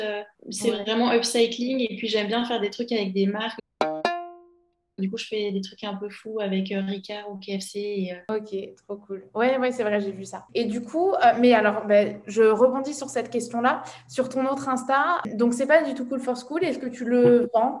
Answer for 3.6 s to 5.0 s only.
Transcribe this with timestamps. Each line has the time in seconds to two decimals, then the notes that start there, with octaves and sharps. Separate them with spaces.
3.81 D#3
4.05 F4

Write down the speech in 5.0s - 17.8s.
Du coup, je fais des trucs un peu fous avec euh, Ricard ou KFC. Ok, trop cool. Ouais, ouais, c'est vrai, j'ai vu ça. Et du coup, mais alors, bah, je rebondis sur cette question-là. Sur ton autre Insta, donc c'est pas du tout cool for school. Est-ce que tu le vends?